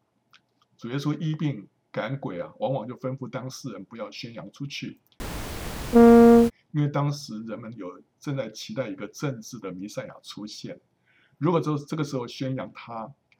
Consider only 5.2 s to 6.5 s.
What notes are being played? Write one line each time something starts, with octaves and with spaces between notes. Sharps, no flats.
A#3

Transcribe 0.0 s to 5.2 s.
主耶稣医病赶鬼啊，往往就吩咐当事人不要宣扬出去，